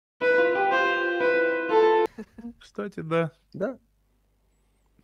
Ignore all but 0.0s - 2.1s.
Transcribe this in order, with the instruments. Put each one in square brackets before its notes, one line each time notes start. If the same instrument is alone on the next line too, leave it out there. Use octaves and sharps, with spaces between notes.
[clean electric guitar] E4 [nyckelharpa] B4
[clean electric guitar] F4
G4
[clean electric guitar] F4 [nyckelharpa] C5
[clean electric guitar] E4 [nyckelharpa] B4
[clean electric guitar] F4 [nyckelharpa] A4